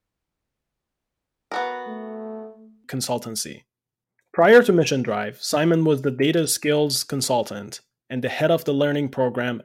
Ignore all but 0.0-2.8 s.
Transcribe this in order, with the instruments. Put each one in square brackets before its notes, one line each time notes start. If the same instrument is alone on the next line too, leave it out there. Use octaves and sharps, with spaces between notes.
[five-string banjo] B3 F#4 A#4
[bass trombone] A3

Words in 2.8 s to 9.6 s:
consultancy. Prior to Mission Drive, Simon was the data skills consultant and the head of the learning program